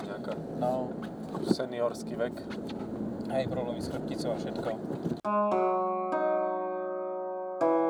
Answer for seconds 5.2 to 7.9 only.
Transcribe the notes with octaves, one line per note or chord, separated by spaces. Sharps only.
G#3
F#3
D#4
E3